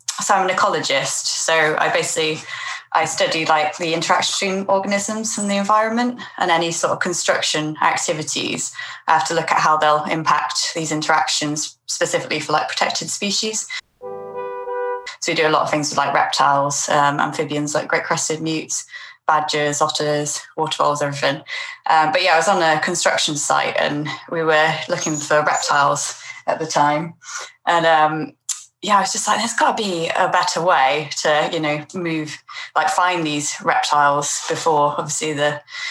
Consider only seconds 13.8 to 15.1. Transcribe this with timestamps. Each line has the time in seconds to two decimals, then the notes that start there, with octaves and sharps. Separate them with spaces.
14.03 A2 E3 G3 G4 B4
14.34 G4 B4
14.66 G4 B4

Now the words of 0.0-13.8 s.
so I'm an ecologist. So I basically I study like the interaction between organisms and the environment, and any sort of construction activities. I have to look at how they'll impact these interactions, specifically for like protected species.